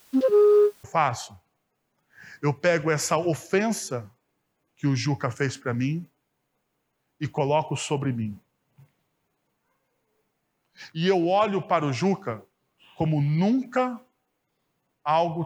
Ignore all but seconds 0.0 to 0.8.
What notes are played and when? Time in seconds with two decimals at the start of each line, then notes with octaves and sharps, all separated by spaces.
0.13 C4
0.22 C5
0.30 G#4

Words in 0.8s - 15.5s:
faço? Eu pego essa ofensa que o Juca fez para mim e coloco sobre mim. E eu olho para o Juca como nunca algo